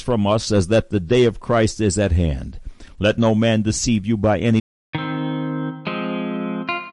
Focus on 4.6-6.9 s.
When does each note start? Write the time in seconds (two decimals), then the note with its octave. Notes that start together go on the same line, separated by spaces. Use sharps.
4.95 D#3 C4
5.87 F3 G#3 C4
6.69 F4